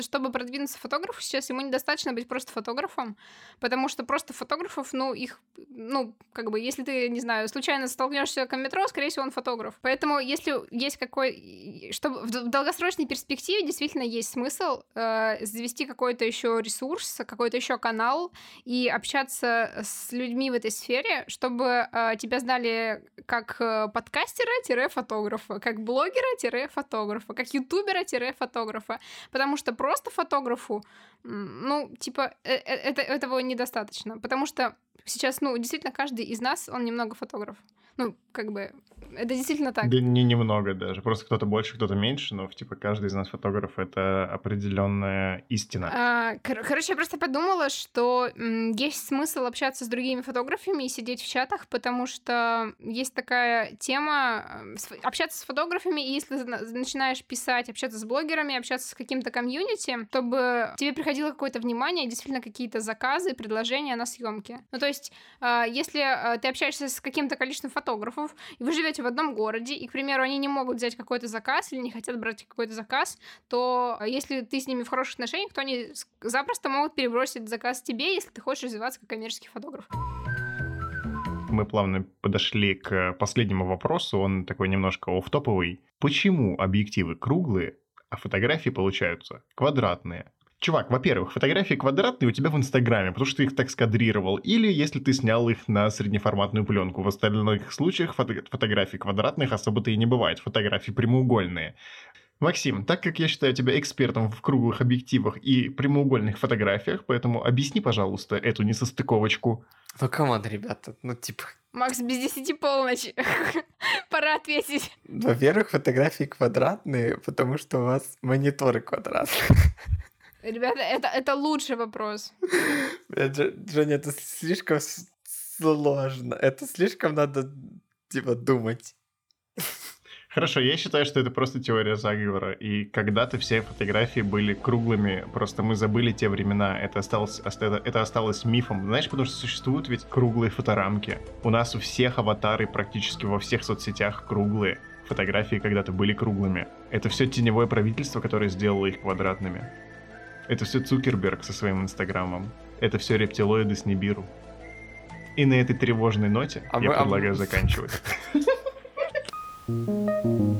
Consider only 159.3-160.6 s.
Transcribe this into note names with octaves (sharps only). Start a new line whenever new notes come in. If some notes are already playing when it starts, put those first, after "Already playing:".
D#6
A#2
G#3
D#5
A#2
G#2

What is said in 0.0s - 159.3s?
чтобы продвинуться фотографу сейчас, ему недостаточно быть просто фотографом, потому что просто фотографов, ну, их, ну, как бы, если ты, не знаю, случайно столкнешься к метро, скорее всего, он фотограф. Поэтому, если есть какой... Чтобы в долгосрочной перспективе действительно есть смысл э, завести какой-то еще ресурс, какой-то еще канал и общаться общаться с людьми в этой сфере, чтобы э, тебя знали как э, подкастера-фотографа, как блогера-фотографа, как ютубера-фотографа. Потому что просто фотографу, ну, типа, э, э, это, этого недостаточно. Потому что сейчас, ну, действительно, каждый из нас, он немного фотограф. Ну, как бы, это действительно так. Да не немного даже. Просто кто-то больше, кто-то меньше, но типа каждый из нас фотограф это определенная истина. А, кор- короче, я просто подумала, что м, есть смысл общаться с другими фотографами и сидеть в чатах, потому что есть такая тема э, общаться с фотографами, и если начинаешь писать, общаться с блогерами, общаться с каким-то комьюнити, чтобы тебе приходило какое-то внимание, действительно какие-то заказы, предложения на съемки. Ну, то есть, а, если а, ты общаешься с каким-то количеством фотографов, и вы живете в одном городе, и, к примеру, они не могут взять какой-то заказ или не хотят брать какой-то заказ, то а, если ты с ними в хороших отношениях, то они запросто могут перебросить заказ тебе, если ты хочешь развиваться как коммерческий фотограф. Мы плавно подошли к последнему вопросу, он такой немножко офф-топовый. Почему объективы круглые, а фотографии получаются квадратные? Чувак, во-первых, фотографии квадратные у тебя в Инстаграме, потому что ты их так скадрировал, или если ты снял их на среднеформатную пленку. В остальных случаях фото- фотографий квадратных особо-то и не бывает, фотографии прямоугольные. Максим, так как я считаю тебя экспертом в круглых объективах и прямоугольных фотографиях, поэтому объясни, пожалуйста, эту несостыковочку. Ну, come on, ребята, ну, типа, Макс, без десяти полночи. Пора ответить. во-первых, фотографии квадратные, потому что у вас мониторы квадратные. Ребята, это, это лучший вопрос. Дж- Джонни, это слишком сложно. Это слишком надо, типа, думать. Хорошо, я считаю, что это просто теория заговора. И когда-то все фотографии были круглыми, просто мы забыли те времена. Это осталось, оста- это осталось мифом. Знаешь, потому что существуют ведь круглые фоторамки. У нас у всех аватары практически во всех соцсетях круглые. Фотографии когда-то были круглыми. Это все теневое правительство, которое сделало их квадратными. Это все Цукерберг со своим инстаграмом. Это все рептилоиды с Нибиру. И на этой тревожной ноте А я мы- а мы- предлагаю заканчивать.